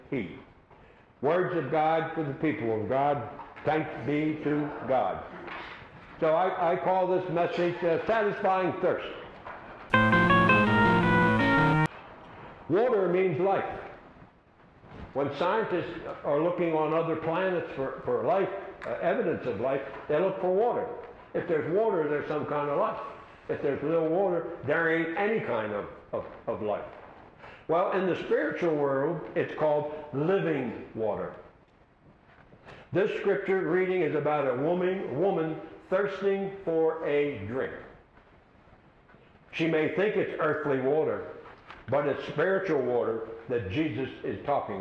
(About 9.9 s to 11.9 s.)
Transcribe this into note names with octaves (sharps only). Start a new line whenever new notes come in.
A2 C5
F3 C5
A2 C#5
G#3 C5
A2 A#4
F3
A2 B4
A2
C#4 A#4
D#3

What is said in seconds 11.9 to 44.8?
Water means life. When scientists are looking on other planets for, for life, uh, evidence of life, they look for water. If there's water, there's some kind of life. If there's no water, there ain't any kind of, of, of life. Well, in the spiritual world, it's called living water. This scripture reading is about a woman, woman thirsting for a drink. She may think it's earthly water, but it's spiritual water that Jesus is talking